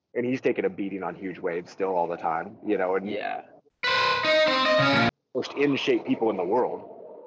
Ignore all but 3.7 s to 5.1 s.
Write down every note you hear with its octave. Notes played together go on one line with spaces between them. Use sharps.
B4 C5
D#4
C4 C5
D#5
C#3 C#4
A#2 F3